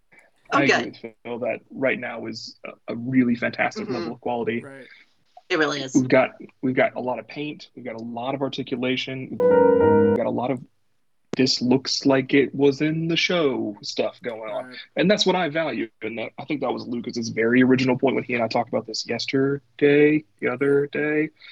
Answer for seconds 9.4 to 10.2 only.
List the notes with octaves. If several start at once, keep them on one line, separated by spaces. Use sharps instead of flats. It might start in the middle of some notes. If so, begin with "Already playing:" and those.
Already playing: G#2 F#3 B4
C#4 A#4
G#2 A#4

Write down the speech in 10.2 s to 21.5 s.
got a lot of this looks like it was in the show stuff going on. right. And that's what I value. And that, I think that was Lucas's very original point when he and I talked about this yesterday, the other day,